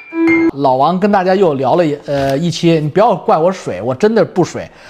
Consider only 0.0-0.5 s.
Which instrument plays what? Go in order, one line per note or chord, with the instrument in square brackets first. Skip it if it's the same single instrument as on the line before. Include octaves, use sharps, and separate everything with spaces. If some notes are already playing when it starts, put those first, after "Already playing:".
Already playing: [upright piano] D7
[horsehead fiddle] E4
[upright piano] C7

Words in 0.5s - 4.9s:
老王跟大家又聊了呃一期，你不要怪我水，我真的不水，